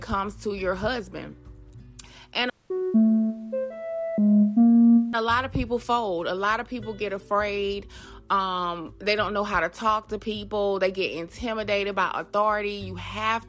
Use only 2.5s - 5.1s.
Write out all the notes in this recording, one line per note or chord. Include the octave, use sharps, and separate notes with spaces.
F#4
A3
C5
E5
G#3
A#3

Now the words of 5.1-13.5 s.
a lot of people fold. A lot of people get afraid. Um, they don't know how to talk to people. They get intimidated by authority. You have